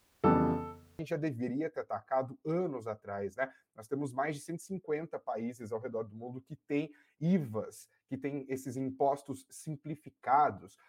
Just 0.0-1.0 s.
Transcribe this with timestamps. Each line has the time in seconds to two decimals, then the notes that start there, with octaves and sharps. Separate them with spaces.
0.24 F2 C#3 E3 G3 B3 A4